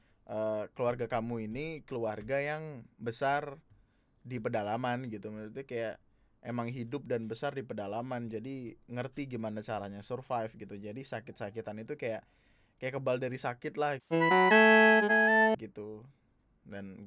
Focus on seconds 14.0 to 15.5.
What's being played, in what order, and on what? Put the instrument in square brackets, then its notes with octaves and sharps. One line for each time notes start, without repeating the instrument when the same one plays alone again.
[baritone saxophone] E3
[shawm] B5
[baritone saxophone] F#3
[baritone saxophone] A3 [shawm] G#5
[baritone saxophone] G#3
[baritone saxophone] A3 [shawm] G#5
[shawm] A5